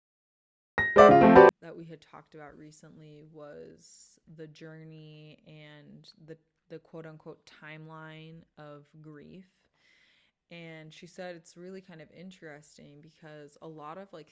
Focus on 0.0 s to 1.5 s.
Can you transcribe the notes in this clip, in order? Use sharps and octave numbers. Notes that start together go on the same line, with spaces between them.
A#6
G#3 C5 D5 E5 F#5
C#3 F4
F3 A3 C4
F#4 G4 B4 C5 D5 A5